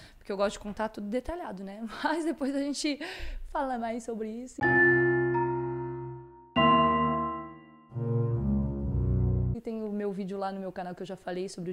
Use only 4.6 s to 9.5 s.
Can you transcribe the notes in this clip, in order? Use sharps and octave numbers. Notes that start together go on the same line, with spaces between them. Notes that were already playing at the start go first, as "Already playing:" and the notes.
C2 F4 G#5 A6
A#5
D#2 E4 E5 C6 B6 F7
A#2 C#3
C#2
B1 F#2